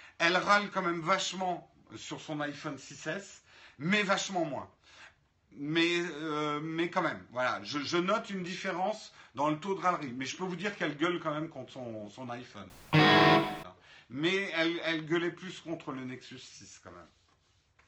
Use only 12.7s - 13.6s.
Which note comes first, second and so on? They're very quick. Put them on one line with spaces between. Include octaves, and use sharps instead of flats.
D#3 F#4 G#3 E4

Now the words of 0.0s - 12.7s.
Elle râle quand même vachement sur son iPhone 6S, mais vachement moins. Mais, euh, quand même, voilà, je, note une différence dans le taux de râlerie. Mais je peux vous dire qu'elle gueule quand même contre son, iPhone.